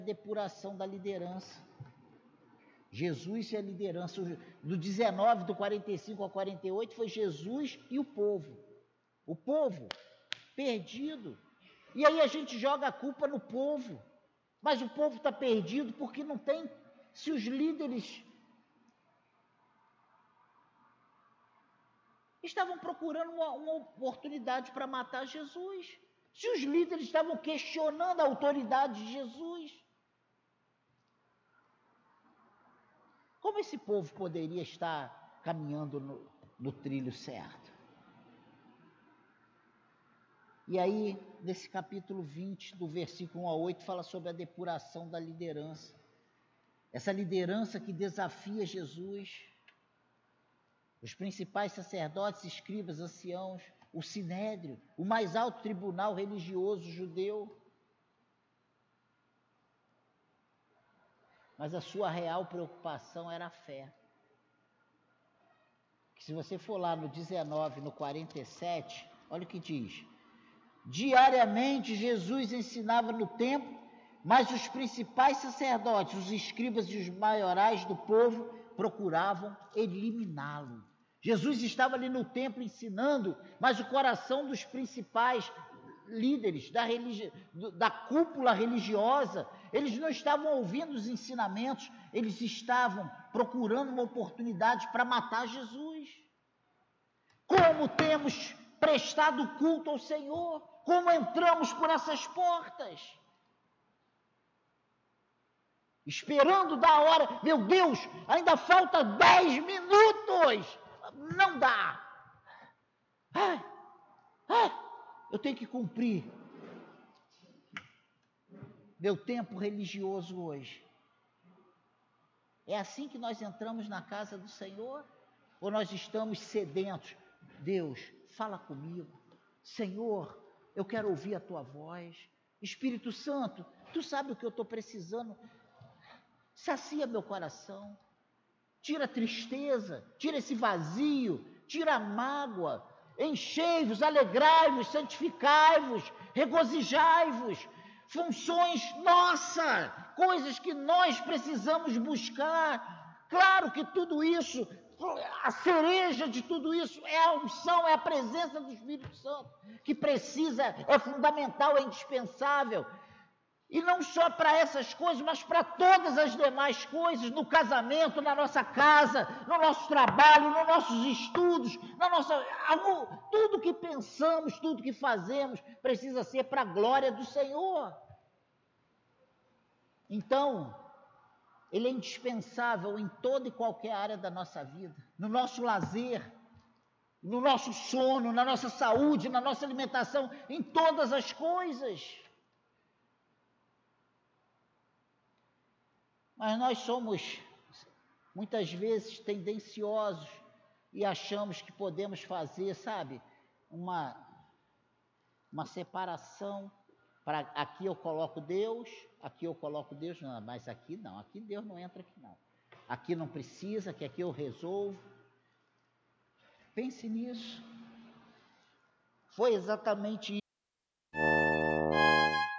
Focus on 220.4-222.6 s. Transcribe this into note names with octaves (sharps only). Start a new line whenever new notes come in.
D#2 A5
G#5 C6